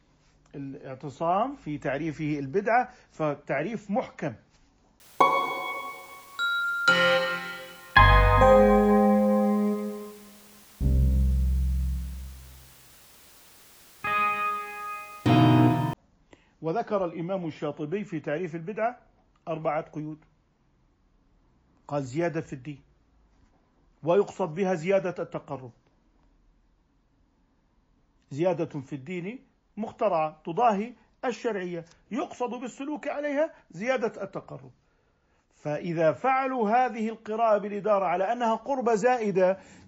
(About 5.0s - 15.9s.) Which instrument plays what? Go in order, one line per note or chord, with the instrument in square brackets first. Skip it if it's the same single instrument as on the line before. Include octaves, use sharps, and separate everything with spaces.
[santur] C#6
[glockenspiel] F6
[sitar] C3 F3 [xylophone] F6 [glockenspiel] F#7
[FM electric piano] G1 A#5 C6 [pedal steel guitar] B3 D#5 G#5
[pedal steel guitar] G#3 [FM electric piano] C5 G5
[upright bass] C2 F3
[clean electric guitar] G#4 D#5
[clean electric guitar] B2 D3 E3 [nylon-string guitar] D#4 F5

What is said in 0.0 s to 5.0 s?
بالاعتصام في تعريفه البدعة فتعريف محكم.